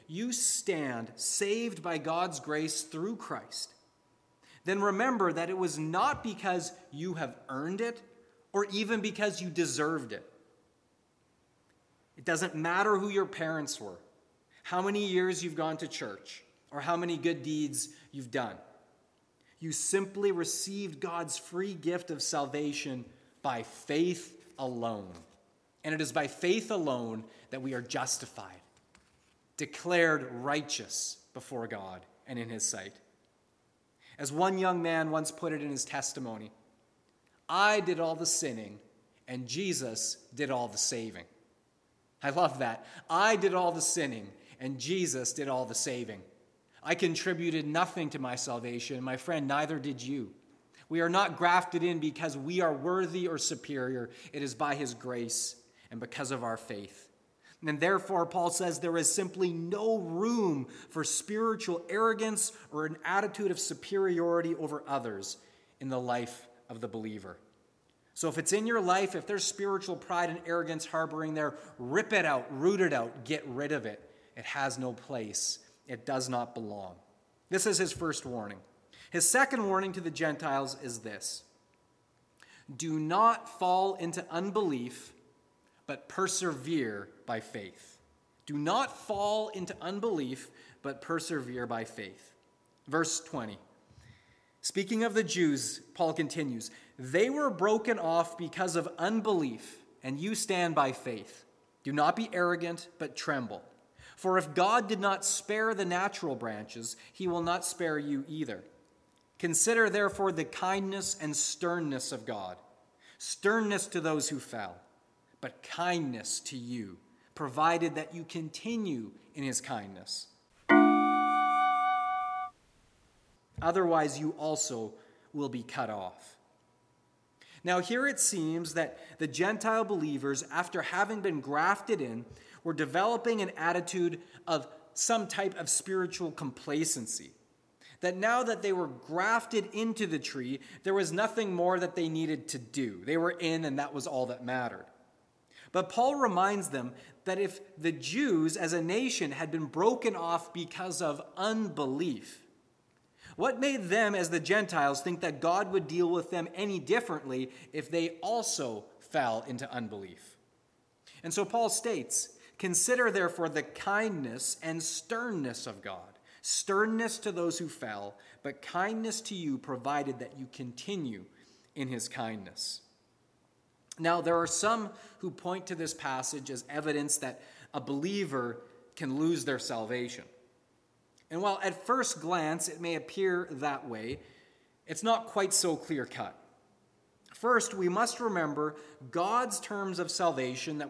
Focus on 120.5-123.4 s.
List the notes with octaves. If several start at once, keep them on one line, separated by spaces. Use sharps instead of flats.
A3 D4 F4 F#5 D6